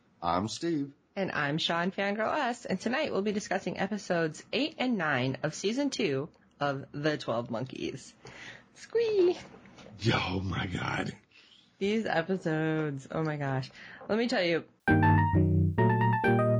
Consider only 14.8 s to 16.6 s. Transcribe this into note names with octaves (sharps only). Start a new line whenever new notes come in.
G2 D#3 G3 A#3 G5
A5
A#5
F#2 D#3 F#3
A#2 F#3 A3 A#5
A5
A#5
A5
A#2 G3 A#3 G5
D#5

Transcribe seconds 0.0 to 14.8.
I'm Steve. And I'm Sean Fangirl S, and tonight we'll be discussing episodes 8 and 9 of season 2 of The 12 Monkeys. Squee! Oh my god. These episodes, oh my gosh. Let me tell you,